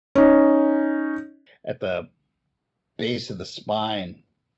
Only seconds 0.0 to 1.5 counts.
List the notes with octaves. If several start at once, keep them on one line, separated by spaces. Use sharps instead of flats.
C#4 D#4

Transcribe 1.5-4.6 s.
at the base of the spine